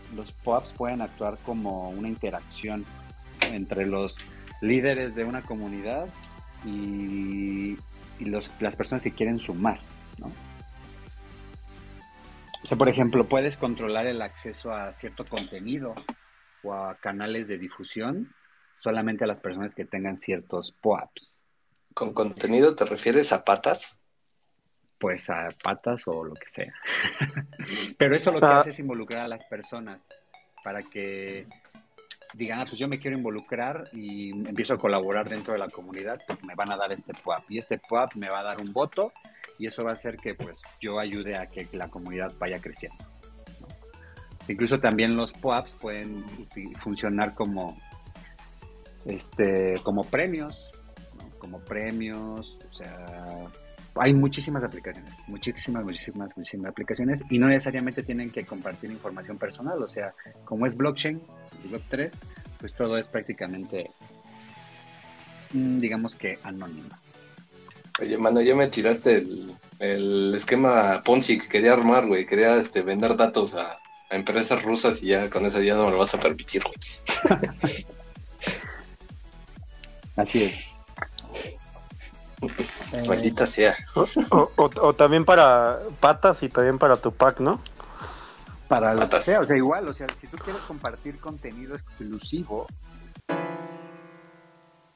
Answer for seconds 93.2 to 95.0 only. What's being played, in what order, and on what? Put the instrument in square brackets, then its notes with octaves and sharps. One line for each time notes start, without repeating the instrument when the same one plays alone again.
[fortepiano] D3 E3 F3 B4 C#5